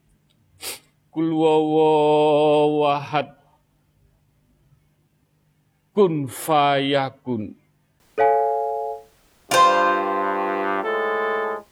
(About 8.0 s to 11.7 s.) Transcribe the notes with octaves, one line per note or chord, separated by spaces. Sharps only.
A4 C#5 F5 G#5
G2 F4 C5
A2 G#3 A4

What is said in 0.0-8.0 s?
Kul wahad. Kun fayakun.